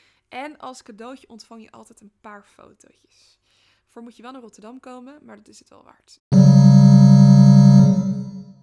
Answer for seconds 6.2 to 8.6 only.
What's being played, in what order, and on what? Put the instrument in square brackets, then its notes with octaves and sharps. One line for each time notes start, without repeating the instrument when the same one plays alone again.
[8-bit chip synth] C#3 F#3 G3